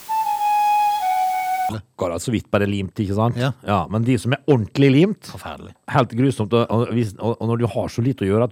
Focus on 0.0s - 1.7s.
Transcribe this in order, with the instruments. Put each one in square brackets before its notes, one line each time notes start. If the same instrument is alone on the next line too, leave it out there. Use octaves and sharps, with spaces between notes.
[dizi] A5
G#5
G#5
F#5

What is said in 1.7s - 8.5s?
skulle. akkurat så vidt bare limt, ikke sant? Ja. Men de som er ordentlig limt, Forferdelig. helt grusomt, og, og, hvis- og, og når du har så lite å gjøre at